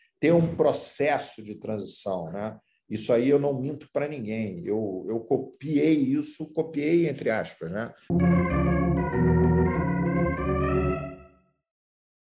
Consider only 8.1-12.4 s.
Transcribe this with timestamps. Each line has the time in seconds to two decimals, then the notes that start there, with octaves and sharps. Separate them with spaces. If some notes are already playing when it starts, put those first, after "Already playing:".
Already playing: F2 C#3 F3
8.20 C#5
8.35 C5
8.50 D2 C#3 F3 D5
8.66 C#5
8.97 B4
9.12 E2 B2 F#3 A#4
9.44 A#4
9.66 C5
9.75 D#2 C#3 F3 B4
10.06 C5
10.37 D2 C#3 F#3 D5
10.61 D#5
10.69 E5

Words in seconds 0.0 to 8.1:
ter um processo de transição, né? Isso aí eu não minto para ninguém. Eu, eu copiei isso, copiei entre aspas, né?